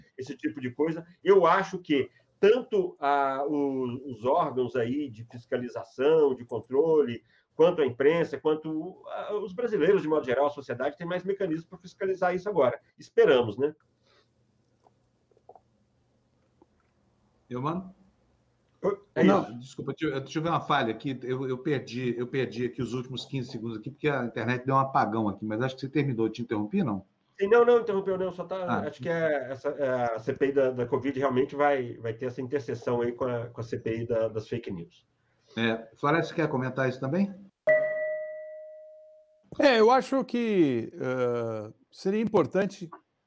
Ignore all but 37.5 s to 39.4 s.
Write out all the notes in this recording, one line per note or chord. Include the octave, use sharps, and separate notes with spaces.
D#5 B6